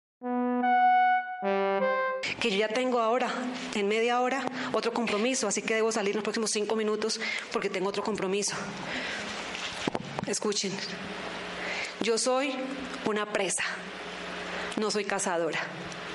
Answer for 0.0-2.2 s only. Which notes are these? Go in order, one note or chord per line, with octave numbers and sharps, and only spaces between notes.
B3
F#5
G3
C5